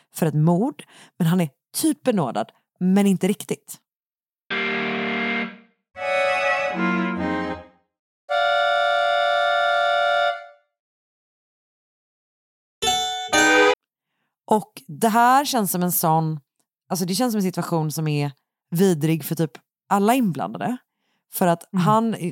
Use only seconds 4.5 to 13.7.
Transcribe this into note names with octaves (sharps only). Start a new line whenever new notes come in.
G3 A#3
C#5 D5 E5 F#5 G#5 D#6
F#3 A#3 E4 F4
F2 C4 D#4 G#4
D5 F5 F#5
A4 F#5
D#4 G#4 B4 D5 F#5 G5